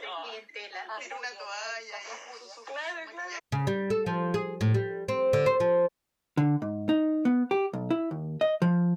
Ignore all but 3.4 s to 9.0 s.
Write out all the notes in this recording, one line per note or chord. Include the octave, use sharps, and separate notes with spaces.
C#3
G3
A4
F3
G#4
A2
G3
C4
D3
C5
F3
D3
G#2
D#4
B3
G4
B1
E4
D#2
D#5
F3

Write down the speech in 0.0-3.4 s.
clientela. Tiene una toalla y su Claro, claro.